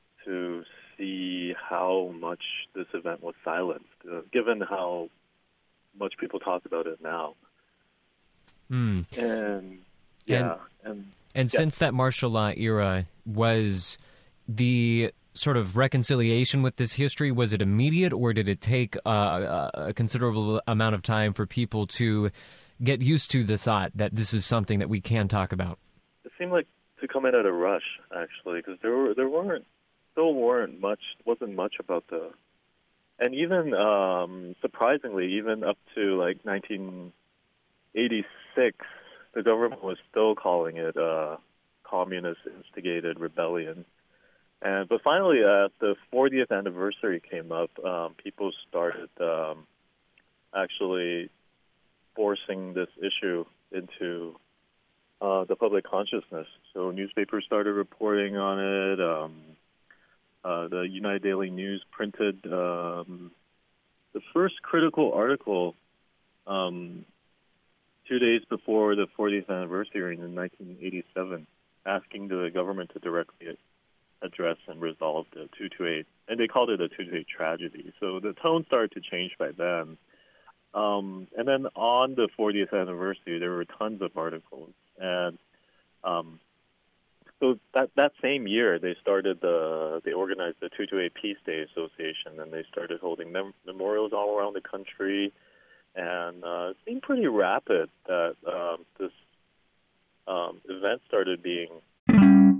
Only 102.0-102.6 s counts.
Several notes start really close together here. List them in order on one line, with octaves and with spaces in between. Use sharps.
B3 A3 G3 C#4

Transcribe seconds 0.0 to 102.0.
to see how much this event was silenced, uh, given how much people talk about it now. Mm. And yeah, and and, and yeah. since that martial law era was the sort of reconciliation with this history was it immediate or did it take uh, a considerable amount of time for people to get used to the thought that this is something that we can talk about? It seemed like to come in at a rush, actually, because there were there weren't still weren't much wasn't much about the, and even um, surprisingly, even up to like 1986, the government was still calling it a communist instigated rebellion. And but finally, uh, the 40th anniversary came up. Um, people started um, actually forcing this issue into uh, the public consciousness. So newspapers started reporting on it. Um, uh, the United Daily News printed um, the first critical article um, two days before the 40th anniversary in 1987, asking the government to directly address and resolve the 228, and they called it a 228 tragedy. So the tone started to change by then. Um, and then on the 40th anniversary, there were tons of articles. And um, so that that same year they started the they organized the 228 Peace Day Association and they started holding mem- memorials all around the country and uh, it seemed pretty rapid that um, this um, event started being